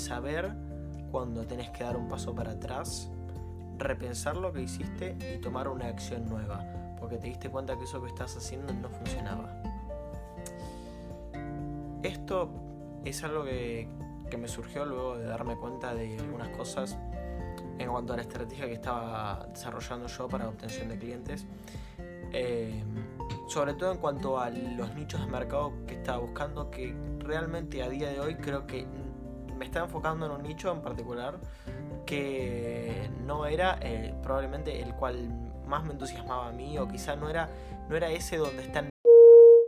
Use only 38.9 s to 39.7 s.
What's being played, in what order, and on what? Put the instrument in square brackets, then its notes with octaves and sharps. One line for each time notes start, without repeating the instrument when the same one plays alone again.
[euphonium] A#4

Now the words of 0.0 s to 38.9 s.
saber cuando tenés que dar un paso para atrás, repensar lo que hiciste y tomar una acción nueva, porque te diste cuenta que eso que estás haciendo no funcionaba. Esto es algo que, que me surgió luego de darme cuenta de algunas cosas en cuanto a la estrategia que estaba desarrollando yo para obtención de clientes. Eh, sobre todo en cuanto a los nichos de mercado que estaba buscando, que realmente a día de hoy creo que me estaba enfocando en un nicho en particular que no era eh, probablemente el cual más me entusiasmaba a mí o quizá no era, no era ese donde están